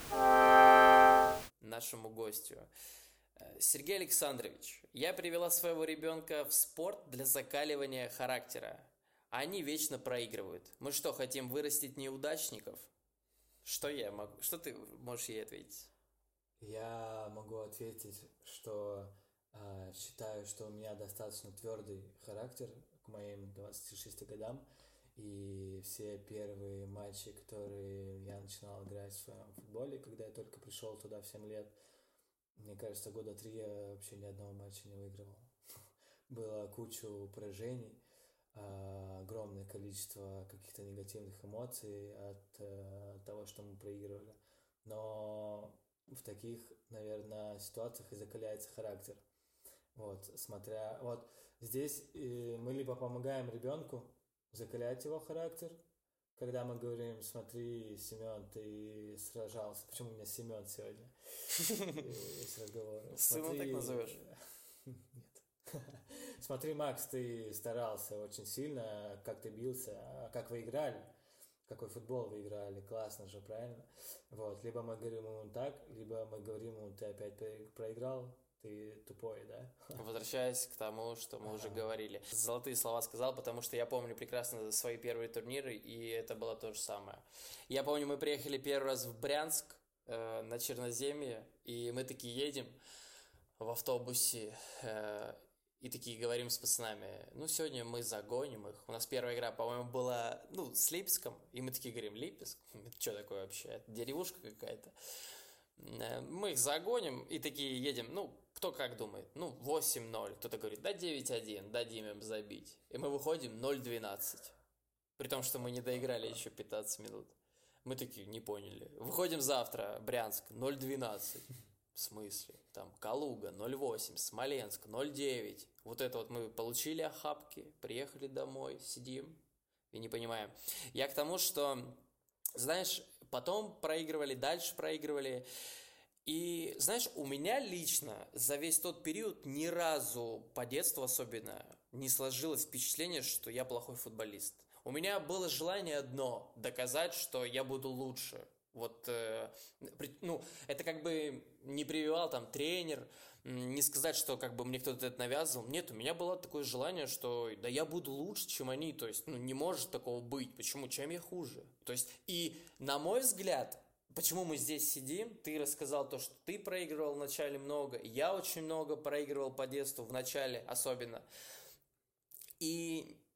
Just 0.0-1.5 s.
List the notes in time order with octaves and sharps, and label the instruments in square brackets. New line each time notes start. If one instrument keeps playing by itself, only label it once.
[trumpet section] C4 G4 A4 D#5 G5